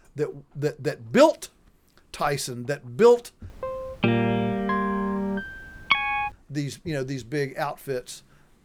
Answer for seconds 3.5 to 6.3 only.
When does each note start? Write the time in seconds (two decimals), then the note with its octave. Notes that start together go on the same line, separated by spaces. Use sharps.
3.63 C5
4.04 A#2 G3 A#3
4.69 C6 G#6
5.37 G6
5.91 G#5 C#6